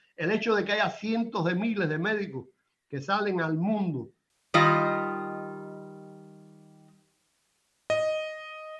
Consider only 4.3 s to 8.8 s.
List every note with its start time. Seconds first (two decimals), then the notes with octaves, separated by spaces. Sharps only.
4.54 D#3 G3 F4 D#5
7.90 D#5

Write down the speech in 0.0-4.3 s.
El hecho de que haya cientos de miles de médicos que salen al mundo